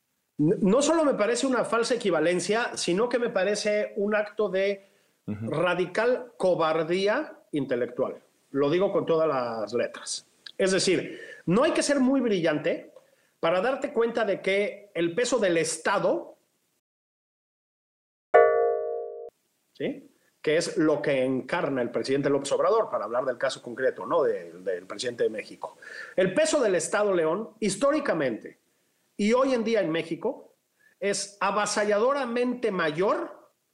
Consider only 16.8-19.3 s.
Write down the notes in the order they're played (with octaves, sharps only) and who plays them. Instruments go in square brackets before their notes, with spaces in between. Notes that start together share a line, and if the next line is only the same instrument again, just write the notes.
[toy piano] G#4 A#4 C5 D#5 F5